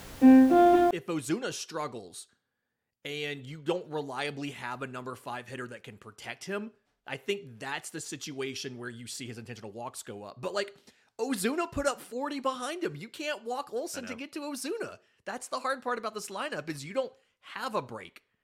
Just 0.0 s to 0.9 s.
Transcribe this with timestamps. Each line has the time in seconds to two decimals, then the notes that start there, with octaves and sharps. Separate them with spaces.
0.22 C4
0.51 F4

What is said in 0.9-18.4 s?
if, Ozuna struggles and you don't reliably have a number five hitter that can protect him, I think that's the situation where you see his intentional walks go up. But like Ozuna put up 40 behind him. You can't walk Olson to get to Ozuna. That's the hard part about this lineup is you don't have a break,